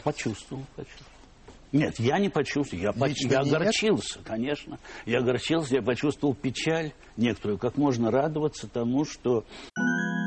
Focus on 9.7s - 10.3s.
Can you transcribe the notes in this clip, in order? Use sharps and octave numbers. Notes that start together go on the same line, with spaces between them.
F3 G#3 B3 F#6
G6
G#6